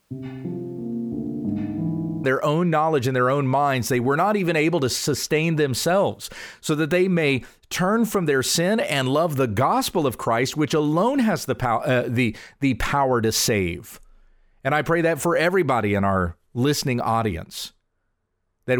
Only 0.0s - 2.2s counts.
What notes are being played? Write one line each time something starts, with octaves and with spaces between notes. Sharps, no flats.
C3
F3
A#3
D2
G#2
E3